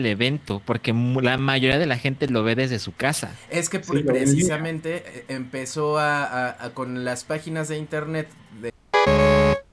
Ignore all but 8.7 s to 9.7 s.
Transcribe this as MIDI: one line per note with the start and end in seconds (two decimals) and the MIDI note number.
8.94 9.03 68
8.94 9.05 71
8.94 9.05 74
8.94 9.05 80
9.06 9.53 38
9.06 9.53 56
9.06 9.16 73
9.18 9.54 73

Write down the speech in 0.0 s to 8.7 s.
evento, porque mu- la mayoría de la gente lo ve desde su casa. Es que Sí, precisamente eh, empezó a, a- a- con las páginas de internet